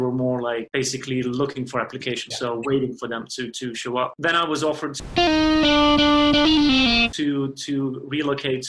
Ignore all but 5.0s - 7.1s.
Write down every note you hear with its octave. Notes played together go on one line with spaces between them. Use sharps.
F4
D#4
D4
D4
D4
D#4
D4
C4
A#3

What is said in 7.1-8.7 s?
to to relocate